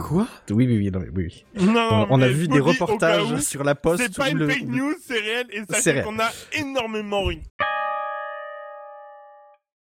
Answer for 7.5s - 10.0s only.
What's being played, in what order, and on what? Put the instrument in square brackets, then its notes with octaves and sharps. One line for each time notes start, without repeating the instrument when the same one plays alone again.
[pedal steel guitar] D5 D#5 G#5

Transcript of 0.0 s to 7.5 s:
Quoi? Oui, oui, oui, non, mais oui, oui. Non, On, on a vu des reportages où, sur la poste. C'est pas une le- fake news, c'est réel et réel. qu'on a énormément ri.